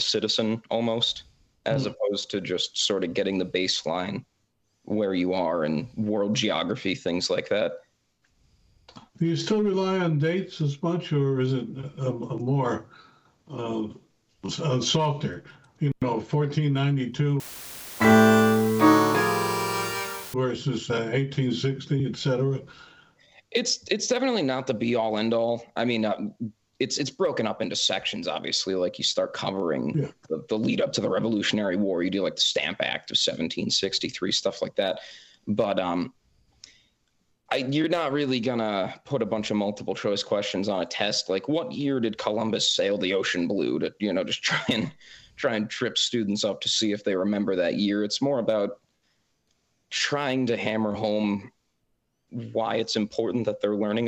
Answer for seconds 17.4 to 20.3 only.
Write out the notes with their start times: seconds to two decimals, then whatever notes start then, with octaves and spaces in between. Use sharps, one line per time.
18.00 A2 D4 E4 G4 C5 B6
18.79 D3 F#3 D#4 C#5
19.14 F3 G3 F4 G#4 A#4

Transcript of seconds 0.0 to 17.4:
citizen almost as opposed to just sort of getting the baseline where you are and world geography things like that Do you still rely on dates as much, or is it a, a more uh, s- uh, softer? You know, 1492